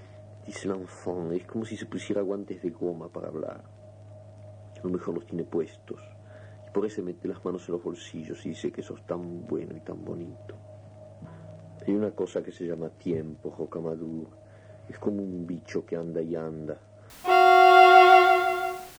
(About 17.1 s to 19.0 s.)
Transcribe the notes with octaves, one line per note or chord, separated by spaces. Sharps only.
F#4 F5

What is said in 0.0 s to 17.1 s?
Dice l'enfant. Es como si se pusiera guantes de goma para hablar. A lo mejor los tiene puestos. Y por eso mete las manos en los bolsillos y dice que sos tan bueno y tan bonito. Hay una cosa que se llama tiempo, Rocamadour. Es como un bicho que anda y anda.